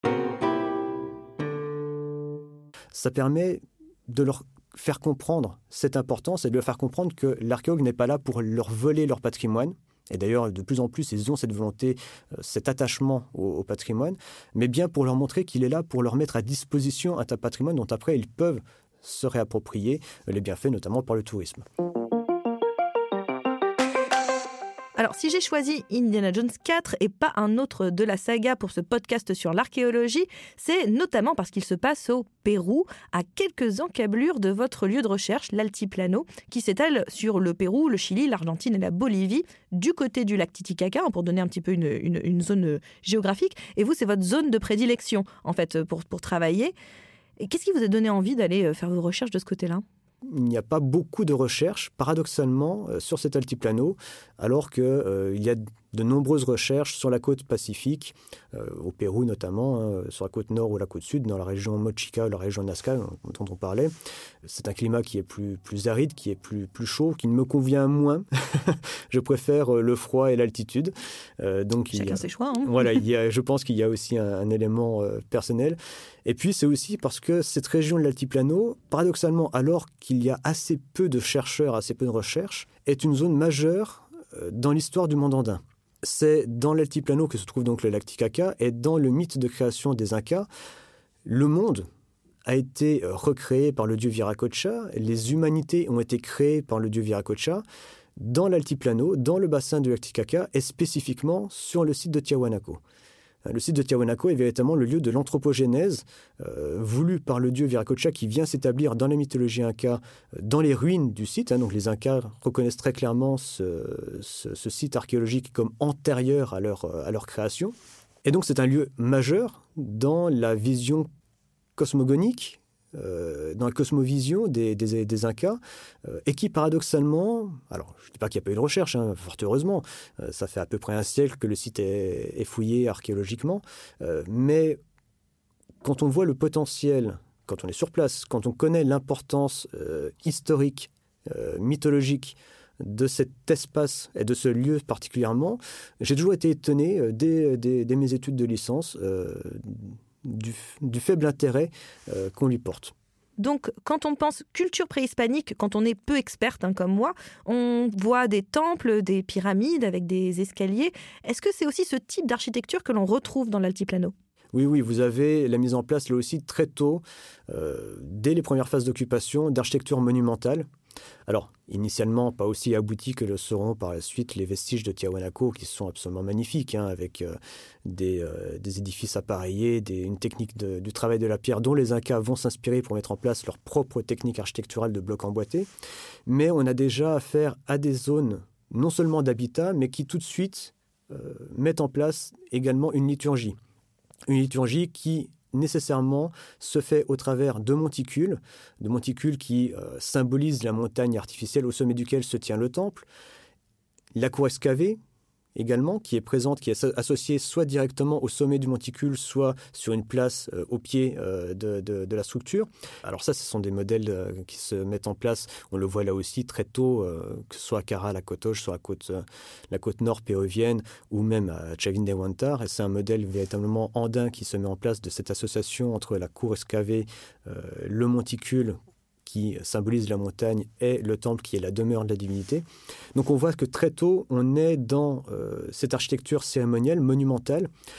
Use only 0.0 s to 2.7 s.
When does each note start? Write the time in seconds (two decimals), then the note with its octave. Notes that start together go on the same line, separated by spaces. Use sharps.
0.05 A#2 C#3 B3 C4 F#4 A#4
0.41 C2 A#2 E4 G4 B5
1.40 D3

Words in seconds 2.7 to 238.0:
ça permet de leur faire comprendre cette importance et de leur faire comprendre que l'archéologue n'est pas là pour leur voler leur patrimoine, et d'ailleurs, de plus en plus, ils ont cette volonté, euh, cet attachement au, patrimoine, mais bien pour leur montrer qu'il est là pour leur mettre à disposition un patrimoine dont après ils peuvent se réapproprier les bienfaits, notamment par le tourisme. Alors, si j'ai choisi Indiana Jones 4 et pas un autre de la saga pour ce podcast sur l'archéologie, c'est notamment parce qu'il se passe au Pérou, à quelques encablures de votre lieu de recherche, l'Altiplano, qui s'étale sur le Pérou, le Chili, l'Argentine et la Bolivie, du côté du lac Titicaca, pour donner un petit peu une, zone euh, géographique. Et vous, c'est votre zone de prédilection, en fait, pour, pour travailler. Qu'est-ce qui vous a donné envie d'aller euh, faire vos recherches de ce côté-là? Il n'y a pas beaucoup de recherches, paradoxalement, euh, sur cet altiplano, alors qu'il euh, y a de nombreuses recherches sur la côte pacifique, euh, au Pérou notamment, hein, sur la côte nord ou la côte sud, dans la région Mochica, la région Nazca dont on parlait. C'est un climat qui est plus, plus aride, qui est plus, plus chaud, qui ne me convient moins. je préfère le froid et l'altitude. donc Chacun ses choix. Hein. voilà, il y a, je pense qu'il y a aussi un, un élément personnel. Et puis c'est aussi parce que cette région de l'altiplano, paradoxalement, alors qu'il y a assez peu de chercheurs, assez peu de recherches, est une zone majeure euh, dans l'histoire du monde andin. C'est dans l'altiplano que se trouve donc le lac Titicaca et dans le mythe de création des Incas, le monde a été euh, recréé par le dieu Viracocha, les humanités ont été créées par le dieu Viracocha dans l'altiplano, dans le bassin du lac Titicaca et spécifiquement sur le site de Tiahuanaco. Euh, le site de Tiahuanaco est véritablement le lieu de l'anthropogénèse euh, voulu par le dieu Viracocha qui vient s'établir dans la mythologie inca, euh, dans les ruines du site. Hein. donc les Incas reconnaissent très clairement ce, site archéologique comme antérieur leur, à leur création. Et donc c'est un lieu majeur dans la vision cosmogonique euh, dans la cosmovision des, Incas, euh, et qui paradoxalement, alors je ne dis pas qu'il n'y a pas eu de recherche, hein, fort heureusement, euh, ça fait à peu près un siècle que le site est, fouillé archéologiquement, mais quand on voit le potentiel, quand on est sur place, quand on connaît l'importance historique, mythologique de cet espace et de ce lieu particulièrement, j'ai toujours été étonné dès, mes études de licence du, faible intérêt euh, qu'on lui porte. Donc, quand on pense culture préhispanique, quand on est peu experte hein, comme moi, on voit des temples, des pyramides avec des escaliers. Est-ce que c'est aussi ce type d'architecture que l'on retrouve dans l'altiplano? Oui, oui, vous avez la mise en place là aussi très tôt, euh, dès les premières phases d'occupation, d'architecture monumentale, alors, initialement, pas aussi abouti que le seront par la suite les vestiges de Tiahuanaco, qui sont absolument magnifiques, hein, avec euh, euh, des, édifices appareillés, une technique du travail de la pierre dont les Incas vont s'inspirer pour mettre en place leur propre technique architecturale de blocs emboîtés. Mais on a déjà affaire à des zones non seulement d'habitat, mais qui tout de suite euh, mettent en place également une liturgie. Une liturgie qui nécessairement se fait au travers de monticules, de monticules qui euh, symbolisent la montagne artificielle au sommet duquel se tient le temple, la cour excavée, également, qui est présente, qui est associée soit directement au sommet du monticule, soit sur une place euh, au pied euh, de, la structure. Alors ça, ce sont des modèles euh, qui se mettent en place, on le voit là aussi très tôt, que ce soit à Cara, la côte Hoche, soit côte, la côte nord péruvienne, ou même à Chavin de Huantar. Et c'est un modèle véritablement andin qui se met en place de cette association entre la cour excavée, le monticule, qui symbolise la montagne, et le temple qui est la demeure de la divinité. Donc on voit que très tôt, on est dans euh, cette architecture cérémonielle, monumentale,